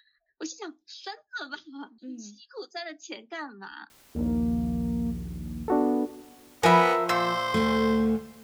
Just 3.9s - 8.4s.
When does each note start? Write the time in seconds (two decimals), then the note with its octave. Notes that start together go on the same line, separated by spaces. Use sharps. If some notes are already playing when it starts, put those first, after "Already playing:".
4.15 A#1 D#2 A#3
5.68 B3 D4 F#4 A4
6.63 F3 B3 A#4 E5 G#5 B5
7.09 A#2 C5 E6
7.54 D2 A3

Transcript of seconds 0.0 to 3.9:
我心想，删了吧，你辛苦赚的钱干嘛？